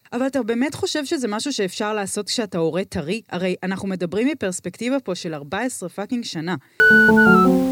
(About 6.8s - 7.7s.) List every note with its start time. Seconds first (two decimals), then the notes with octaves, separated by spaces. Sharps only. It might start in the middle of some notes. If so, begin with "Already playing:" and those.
Already playing: A4 F#6
6.90 A3
7.08 A3
7.17 F#6
7.25 F#3 F6
7.35 E6
7.44 C4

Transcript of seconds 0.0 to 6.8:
אבל אתה באמת חושב שזה משהו שאפשר לעשות כשאתה הורה טרי? הרי אנחנו מדברים מפרספקטיבה פה של 14 fucking שנה.